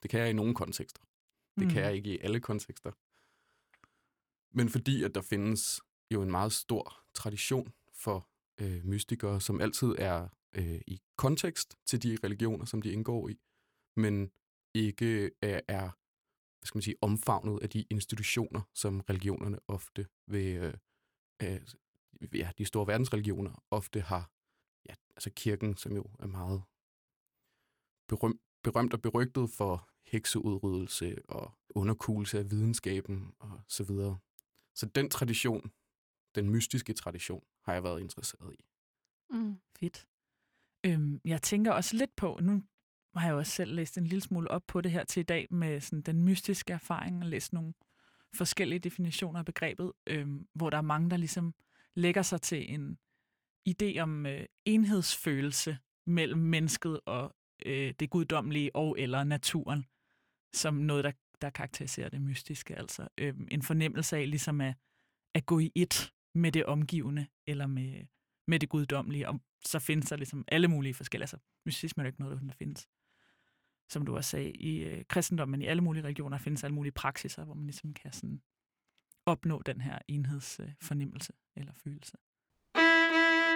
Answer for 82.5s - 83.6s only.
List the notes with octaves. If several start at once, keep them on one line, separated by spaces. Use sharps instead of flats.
E4
E4